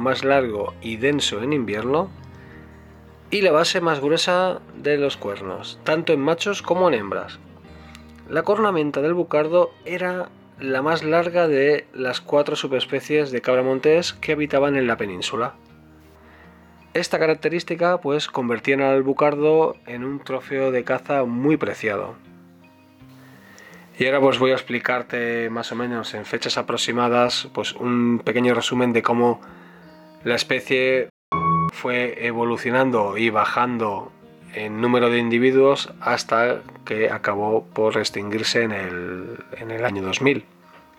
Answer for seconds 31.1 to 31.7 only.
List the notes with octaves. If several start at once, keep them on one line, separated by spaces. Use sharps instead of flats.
E2 C#6